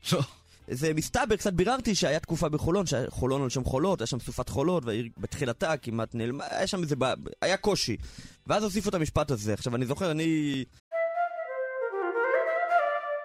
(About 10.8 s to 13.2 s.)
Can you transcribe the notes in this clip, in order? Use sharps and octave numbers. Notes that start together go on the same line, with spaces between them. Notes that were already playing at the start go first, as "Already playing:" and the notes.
E5
F5
E5
C5
A#4
G4
F4
A#4
C5
E5
E5
F5
F5
D5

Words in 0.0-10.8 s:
לא. זה מסתבר, קצת ביררתי שהיה תקופה בחולון, שהיה חולון על שם חולות, היה שם סופת חולות, והעיר בתחילתה כמעט נעלמה, היה שם איזה, היה קושי. ואז הוסיפו את המשפט הזה. עכשיו, אני זוכר, אני,